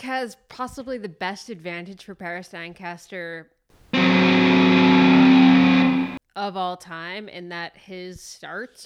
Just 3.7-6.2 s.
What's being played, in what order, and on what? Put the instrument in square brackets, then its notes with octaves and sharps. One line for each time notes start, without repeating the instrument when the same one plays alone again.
[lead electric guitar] F#3 C4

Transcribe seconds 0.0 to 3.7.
has possibly the best advantage for Paris Ancaster